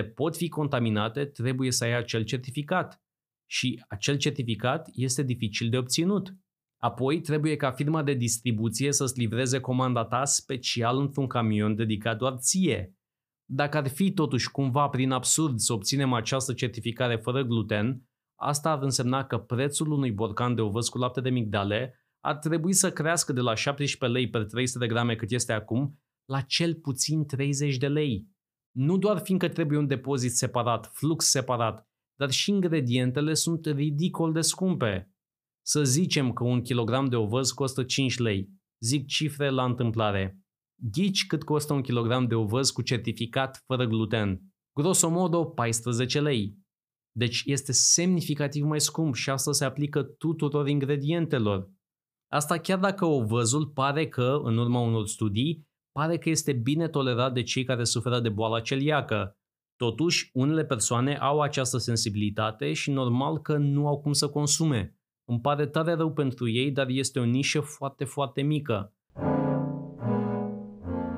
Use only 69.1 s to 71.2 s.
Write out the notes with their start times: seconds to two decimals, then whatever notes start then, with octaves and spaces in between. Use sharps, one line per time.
69.19 F2 D3 F3 G#3 B3
70.00 A#2 G#3 B3
70.83 F2 F3 A#3